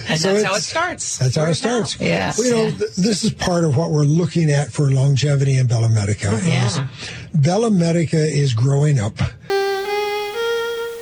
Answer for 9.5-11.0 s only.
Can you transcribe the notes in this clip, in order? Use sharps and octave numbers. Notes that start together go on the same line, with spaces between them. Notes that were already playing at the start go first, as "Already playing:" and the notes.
Already playing: G4
G#4
A#4